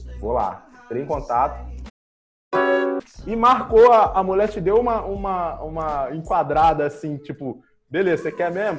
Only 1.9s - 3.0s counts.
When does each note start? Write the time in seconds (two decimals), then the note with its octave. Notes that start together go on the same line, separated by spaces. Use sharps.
2.53 C#4 F#4 G4 B4 C#5 E5